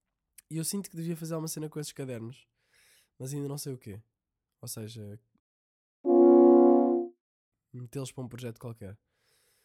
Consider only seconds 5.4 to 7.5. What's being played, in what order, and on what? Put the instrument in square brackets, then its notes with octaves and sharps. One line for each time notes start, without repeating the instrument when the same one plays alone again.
[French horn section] B3 C#4 F4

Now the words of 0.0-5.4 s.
E eu sinto que devia fazer uma cena com esses cadernos, mas ainda não sei o quê. Ou seja,